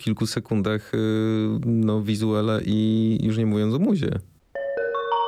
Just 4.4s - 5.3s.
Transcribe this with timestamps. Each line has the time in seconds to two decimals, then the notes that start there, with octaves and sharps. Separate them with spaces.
4.55 C#5
4.77 A#4
4.95 C#6
5.12 A#5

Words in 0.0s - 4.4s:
kilku sekundach y, no, wizuala i już nie mówiąc o muzie.